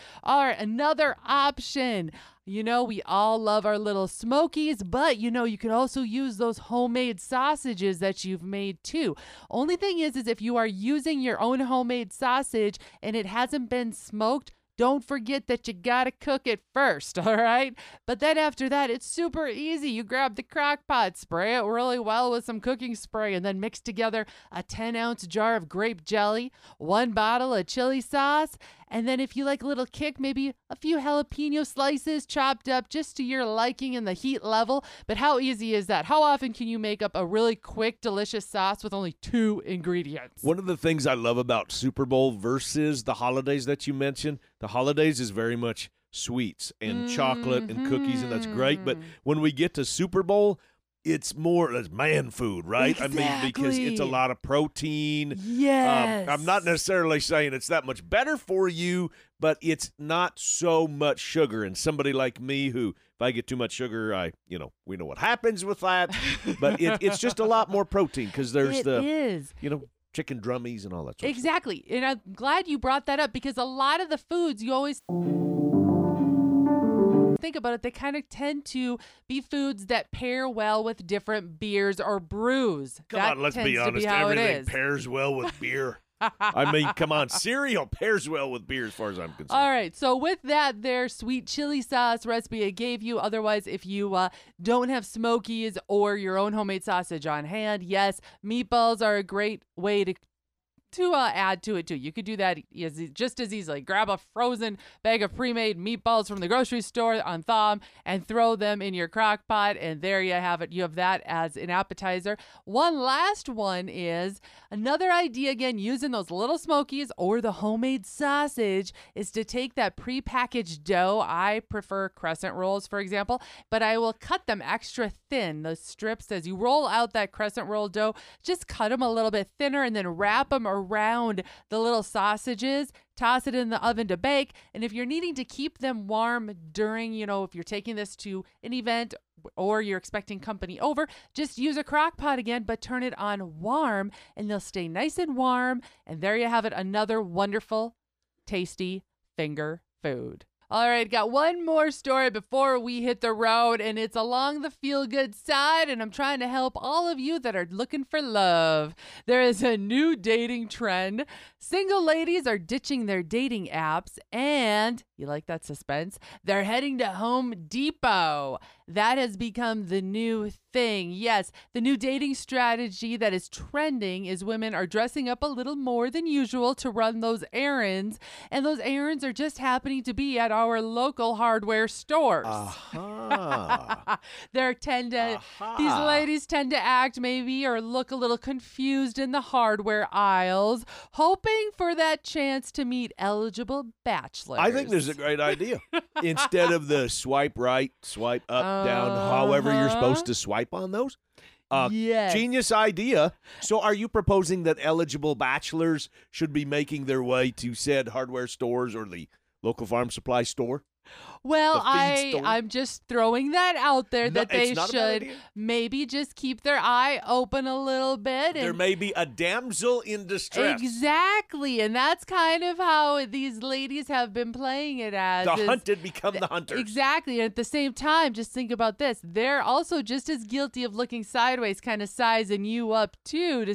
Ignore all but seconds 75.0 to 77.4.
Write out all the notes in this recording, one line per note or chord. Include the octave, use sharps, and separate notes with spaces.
F3
D3
D3
D3
G2
F3
D4
C#3
C#3
C#3
D4
A3
G3
D3